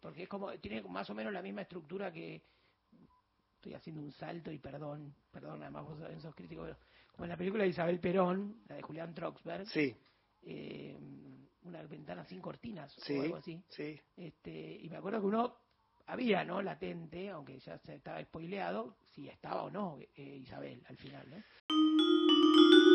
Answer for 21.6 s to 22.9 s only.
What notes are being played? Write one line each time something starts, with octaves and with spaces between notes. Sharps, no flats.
D#4
F4
D4
D#4
D#4
F4
F#4